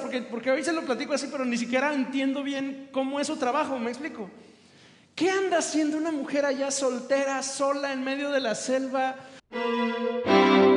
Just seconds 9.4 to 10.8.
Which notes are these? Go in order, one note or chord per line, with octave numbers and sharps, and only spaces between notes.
A#3 B4
G2 G3 C4 D4 E4 F4